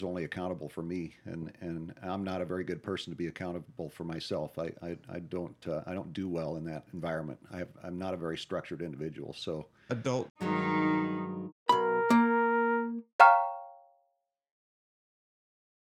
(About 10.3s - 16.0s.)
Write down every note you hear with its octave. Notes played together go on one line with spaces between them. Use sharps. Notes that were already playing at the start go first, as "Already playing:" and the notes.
G2 D#3 F#3 G#3 D#4
B1 A#4 B5
A#3
C#5 F5 G5 A#5 C#6 F6